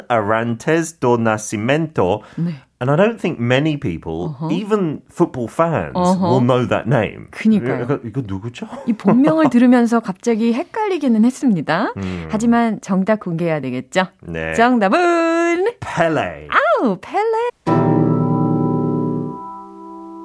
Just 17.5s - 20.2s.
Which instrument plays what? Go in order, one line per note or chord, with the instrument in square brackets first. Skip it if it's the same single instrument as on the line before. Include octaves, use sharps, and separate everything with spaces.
[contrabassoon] B1 [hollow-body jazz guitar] A#2 D#3 E3 [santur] G3 E4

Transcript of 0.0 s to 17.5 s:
Arantes do Nascimento. 네. And I don't think many people, even football fans, Uh-huh. will know that name. 그니까요. 이거, 누구죠? 이 본명을 들으면서 갑자기 헷갈리기는 했습니다. 음. 하지만 정답 공개해야 되겠죠? 네. 정답은 Pele. 아우 펠레